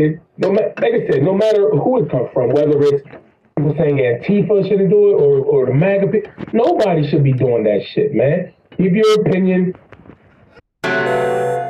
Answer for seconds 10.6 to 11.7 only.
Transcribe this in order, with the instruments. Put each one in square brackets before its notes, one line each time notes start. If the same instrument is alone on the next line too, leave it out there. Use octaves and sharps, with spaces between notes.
[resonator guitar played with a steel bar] C3 F#3 A3
[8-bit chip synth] B4 F5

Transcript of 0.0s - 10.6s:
it. No, like I said, no matter who it comes from, whether it's people saying Antifa shouldn't do it or or the MAGA, nobody should be doing that shit, man. Give your opinion